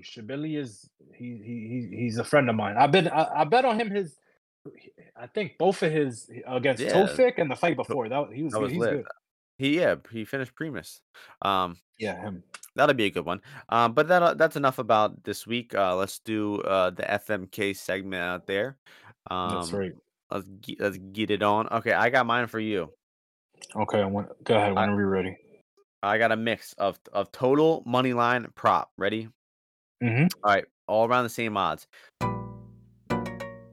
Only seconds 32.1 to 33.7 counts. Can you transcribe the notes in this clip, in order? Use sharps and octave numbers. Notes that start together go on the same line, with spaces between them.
A#1 A#2 G3 B4 D5
A#1 A#2 F#3 A#3 D4 B4 D5
A#4 C#5
A#4 C#5